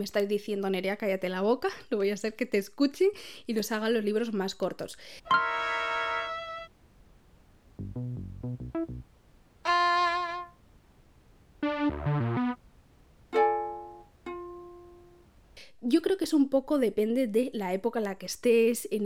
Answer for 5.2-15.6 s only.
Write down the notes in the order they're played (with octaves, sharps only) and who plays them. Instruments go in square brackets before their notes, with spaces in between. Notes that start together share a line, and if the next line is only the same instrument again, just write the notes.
[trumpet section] D#4 E4 C#5 [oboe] A#4 [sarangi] E5 [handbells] C6 F6
[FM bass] G1
B2
F#1
B2
B1
E4
B1
[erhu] F4
[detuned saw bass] D4
D2
D3
A#2
B3
[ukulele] F4 A4 D5 G#5
F4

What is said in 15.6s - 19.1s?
Yo creo que es un poco depende de la época en la que estés, en